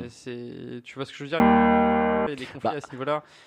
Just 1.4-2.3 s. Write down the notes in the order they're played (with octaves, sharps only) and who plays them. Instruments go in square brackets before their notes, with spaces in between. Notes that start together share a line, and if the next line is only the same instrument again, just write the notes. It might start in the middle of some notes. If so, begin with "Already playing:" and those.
Already playing: [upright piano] D#2 D#3 G3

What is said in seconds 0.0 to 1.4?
Et c'est, tu vois ce que je veux dire?